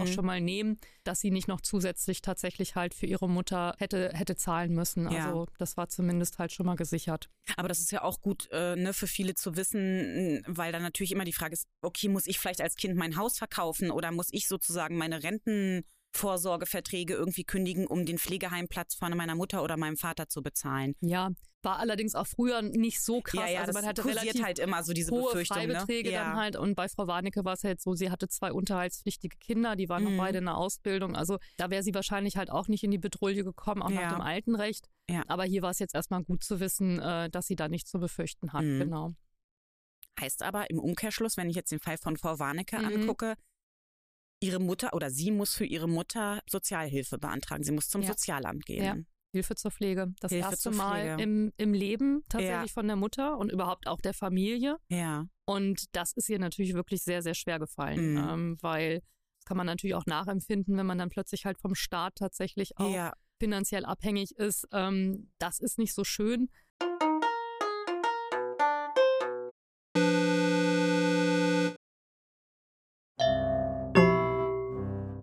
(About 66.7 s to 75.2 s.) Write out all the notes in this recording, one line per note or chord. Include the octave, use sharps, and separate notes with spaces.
F4
D#4
A#4
G#4
F4
A#4
B2
D4
C5
B2
F3 D4 B4
C2 F#2 E5 F5
B1 B2 F3 E4 G4 C#6 C7
C2 G2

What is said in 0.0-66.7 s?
auch schon mal nehmen, dass sie nicht noch zusätzlich tatsächlich halt für ihre Mutter hätte hätte zahlen müssen. Also das war zumindest halt schon mal gesichert. Aber das ist ja auch gut äh, ne, für viele zu wissen, weil dann natürlich immer die Frage ist, okay, muss ich vielleicht als Kind mein Haus verkaufen oder muss ich sozusagen meine Renten Vorsorgeverträge irgendwie kündigen, um den Pflegeheimplatz von meiner Mutter oder meinem Vater zu bezahlen. Ja, war allerdings auch früher nicht so krass. Ja, ja, also man hatte relativ halt immer so diese hohe ne? Freibeträge ne? dann halt. Und bei Frau Warnecke war es halt so, sie hatte zwei unterhaltspflichtige Kinder, die waren mhm. noch beide in der Ausbildung. Also da wäre sie wahrscheinlich halt auch nicht in die Betrouille gekommen, auch ja. nach dem alten Recht. Ja. Aber hier war es jetzt erstmal gut zu wissen, äh, dass sie da nichts zu befürchten hat. Mhm. Genau. Heißt aber im Umkehrschluss, wenn ich jetzt den Fall von Frau Warnecke mhm. angucke, ihre Mutter oder sie muss für ihre Mutter Sozialhilfe beantragen. Sie muss zum ja. Sozialamt gehen. Ja. Hilfe zur Pflege. Das Hilfe erste Mal im, im Leben tatsächlich ja. von der Mutter und überhaupt auch der Familie. Ja. Und das ist ihr natürlich wirklich sehr, sehr schwer gefallen, mhm. ähm, weil das kann man natürlich auch nachempfinden, wenn man dann plötzlich halt vom Staat tatsächlich auch finanziell abhängig ist. Ähm, das ist nicht so schön.